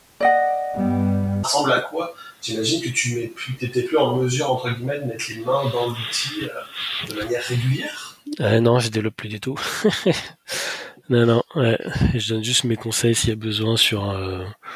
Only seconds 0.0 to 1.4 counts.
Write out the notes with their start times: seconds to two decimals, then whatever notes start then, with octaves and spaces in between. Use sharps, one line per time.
0.20 D5 D#5 F#5
0.75 G2 G3 B3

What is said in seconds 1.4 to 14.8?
ressemble à quoi? J'imagine que tu n'étais plus, en mesure, entre guillemets, de mettre les mains dans l'outil euh, de manière régulière? Euh, non, je développe plus du tout. non, non, je donne juste mes conseils s'il y a besoin sur euh,